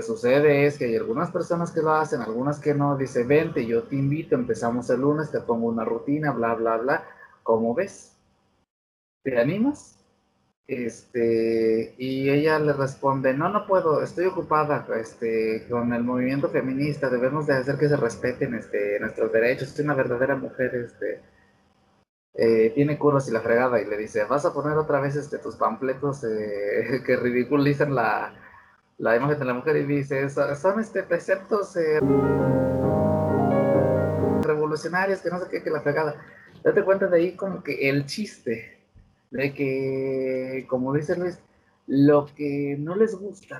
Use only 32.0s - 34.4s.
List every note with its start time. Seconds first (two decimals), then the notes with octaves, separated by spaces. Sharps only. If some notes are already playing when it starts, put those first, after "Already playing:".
Already playing: F2 C#3 G3
32.08 G#4
32.23 A#4
32.38 F2 C3 G3 C5
32.83 G2 D#3 G#3
33.28 C3 D#3 G#3 A#4
33.39 F5
33.51 C#5
33.62 C#5
33.73 G2 D#3 G3 C5
33.96 A#4
34.18 F2 D#3 G#3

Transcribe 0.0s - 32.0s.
sucede es que hay algunas personas que lo hacen, algunas que no. Dice, vente, yo te invito, empezamos el lunes, te pongo una rutina, bla, bla, bla. ¿Cómo ves? ¿Te animas? Este, y ella le responde, no, no puedo, estoy ocupada este, con el movimiento feminista, debemos de hacer que se respeten este, nuestros derechos, soy una verdadera mujer, este, eh, tiene curvas y la fregada, y le dice, vas a poner otra vez este, tus panfletos eh, que ridiculizan la, la imagen de la mujer, y dice, "So- son este, preceptos eh,